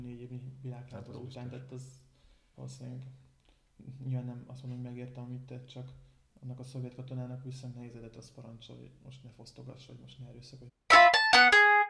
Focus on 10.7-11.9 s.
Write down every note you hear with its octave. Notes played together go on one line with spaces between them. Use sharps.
F4 F#4 E5 B5
A5
B3 F#5
G#4